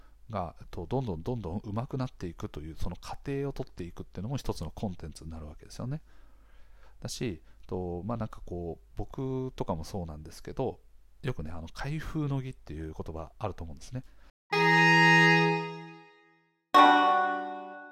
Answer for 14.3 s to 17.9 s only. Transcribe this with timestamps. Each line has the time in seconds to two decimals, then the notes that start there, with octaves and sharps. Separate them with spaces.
14.53 E3 G#4 A#5
16.74 G3 D4 F#4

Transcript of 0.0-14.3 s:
が、と、どんどんどんどん上手くなっていくというその過程を取っていくっていうのも一つのコンテンツになるわけですよね。だしとまあなんかこう僕とかもそうなんですけどよくねあの開封の儀っていう言葉あると思うんですね。